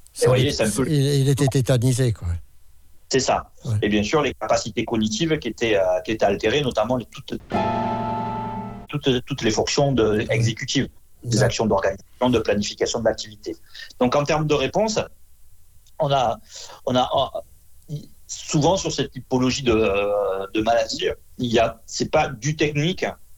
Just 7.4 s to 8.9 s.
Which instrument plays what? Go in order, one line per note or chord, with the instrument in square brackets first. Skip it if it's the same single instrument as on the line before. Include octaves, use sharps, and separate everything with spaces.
[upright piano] A#2 E5 [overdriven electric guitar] G3 G#3 [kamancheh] A4 [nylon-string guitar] D5 F5 G#5